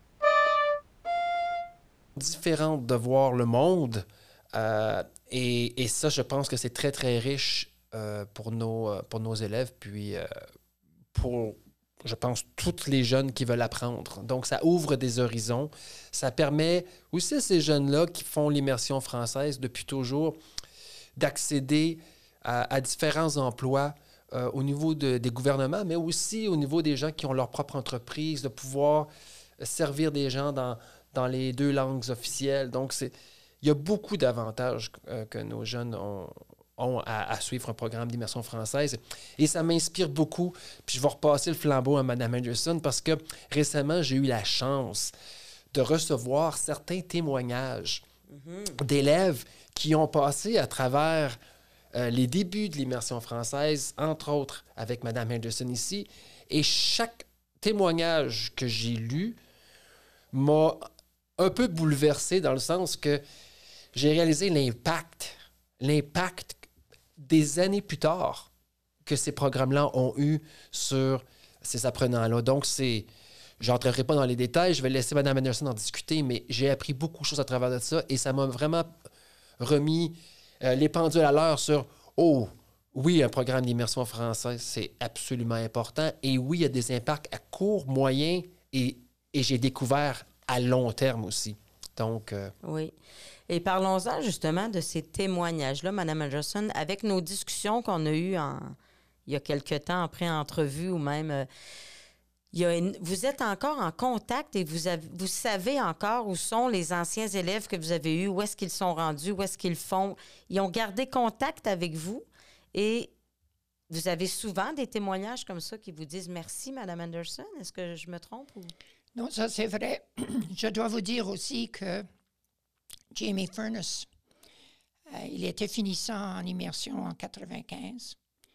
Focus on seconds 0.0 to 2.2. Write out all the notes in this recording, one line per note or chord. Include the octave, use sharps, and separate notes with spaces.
D5 D#5
F5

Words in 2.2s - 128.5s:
différente de voir le monde. Et, ça, je pense que c'est très, très riche pour, nos, pour nos élèves, puis pour, je pense, toutes les jeunes qui veulent apprendre. Donc, ça ouvre des horizons. Ça permet aussi à ces jeunes-là qui font l'immersion française depuis toujours d'accéder à, différents emplois euh, au niveau de- des gouvernements, mais aussi au niveau des gens qui ont leur propre entreprise, de pouvoir servir des gens dans, dans les deux langues officielles. Donc, c'est, il y a beaucoup d'avantages euh, que nos jeunes ont, ont à, à suivre un programme d'immersion française. Et ça m'inspire beaucoup. Puis je vais repasser le flambeau à Mme Anderson parce que récemment, j'ai eu la chance de recevoir certains témoignages d'élèves qui ont passé à travers euh, les débuts de l'immersion française, entre autres avec Mme Henderson ici. Et chaque témoignage que j'ai lu m'a un peu bouleversé dans le sens que j'ai réalisé l'impact, l'impact des années plus tard que ces programmes-là ont eu sur ces apprenants-là. Donc, c'est. Je n'entrerai pas dans les détails, je vais laisser Mme Anderson en discuter, mais j'ai appris beaucoup de choses à travers de ça et ça m'a vraiment remis euh, les pendules à l'heure sur Oh, oui, un programme d'immersion française, c'est absolument important. Et oui, il y a des impacts à court, moyen et, et j'ai découvert à long terme aussi. Donc, euh, Oui. Et parlons-en justement de ces témoignages-là, Mme Anderson, avec nos discussions qu'on a eues il y a quelque temps en pré-entrevue ou même. euh, vous êtes encore en contact et vous, avez- vous savez encore où sont les anciens élèves que vous avez eus, où est-ce qu'ils sont rendus, où est-ce qu'ils font. Ils ont gardé contact avec vous et vous avez souvent des témoignages comme ça qui vous disent merci, Mme Anderson. Est-ce que je me trompe? Non, ça c'est vrai. Je dois vous dire aussi que Jamie Furness, euh, il était finissant en immersion en 95.